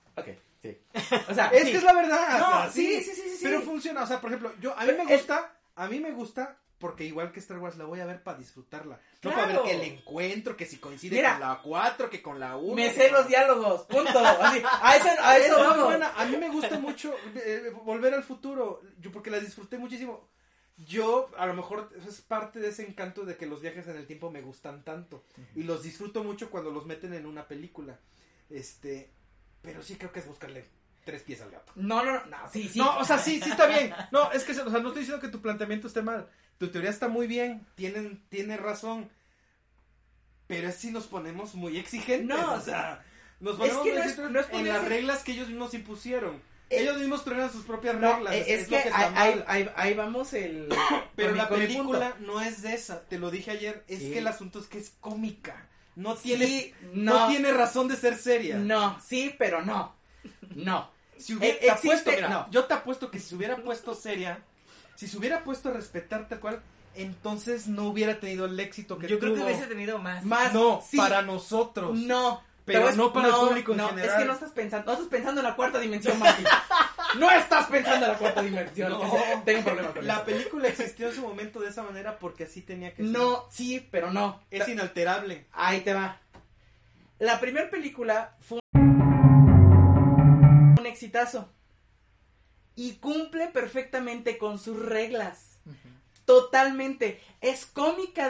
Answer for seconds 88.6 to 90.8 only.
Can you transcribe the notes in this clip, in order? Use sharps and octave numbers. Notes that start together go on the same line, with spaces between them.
C#3 C#4
C#3
C4
C#3
F#2
C#3
C#3
D3
D3